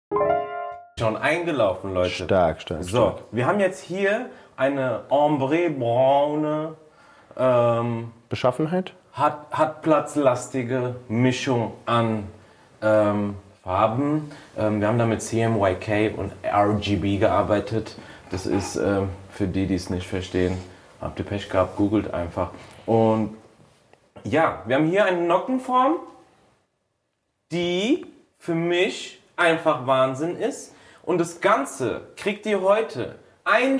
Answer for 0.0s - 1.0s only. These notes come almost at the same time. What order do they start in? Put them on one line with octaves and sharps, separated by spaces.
G#4 C6 D5 E5 F5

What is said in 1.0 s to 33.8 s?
schon eingelaufen, Leute. Stark, stark, So, stark. wir haben jetzt hier eine ombre-braune, ähm, Beschaffenheit? Hat, hat platzlastige Mischung an ähm, Farben. Ähm, wir haben da mit CMYK und RGB gearbeitet. Das ist ähm, für die, die es nicht verstehen, habt ihr Pech gehabt, googelt einfach. Und ja, wir haben hier eine Nockenform, die für mich einfach Wahnsinn ist. Und das Ganze kriegt ihr heute einen